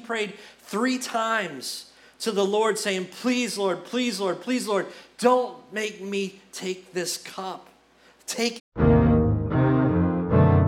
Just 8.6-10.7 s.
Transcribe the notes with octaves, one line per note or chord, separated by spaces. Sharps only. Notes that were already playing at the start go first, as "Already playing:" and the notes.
A1 D#2 C3 D#3 A#3
G#2
C3 D#3
F2
F#2 B2 D3 D#3 A3